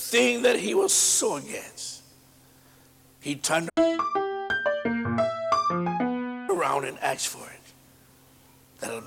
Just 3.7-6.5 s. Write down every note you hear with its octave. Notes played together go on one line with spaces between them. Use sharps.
E4
D6
G4
G6
D5
A#3
A#2
E5
D6
F3
G#5
B3